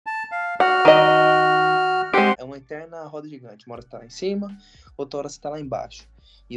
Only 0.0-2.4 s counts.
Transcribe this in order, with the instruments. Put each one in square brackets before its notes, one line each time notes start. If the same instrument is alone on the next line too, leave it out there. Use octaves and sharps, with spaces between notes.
[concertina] A5
F5
[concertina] F#4 F6 [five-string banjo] F#5
[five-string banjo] D#3 D#5
[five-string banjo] G#3 G4 [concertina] C4 F#5 C6